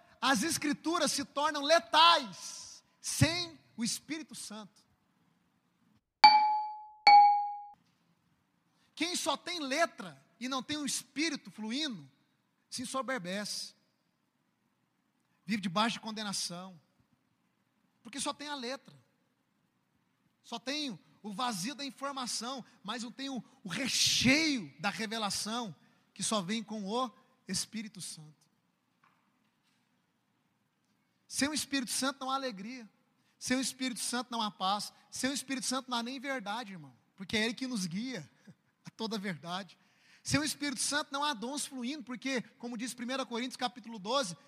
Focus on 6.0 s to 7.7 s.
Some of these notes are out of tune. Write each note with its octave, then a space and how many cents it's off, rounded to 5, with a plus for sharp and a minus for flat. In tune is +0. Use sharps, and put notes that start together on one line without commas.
G#5 +40
G#5 -20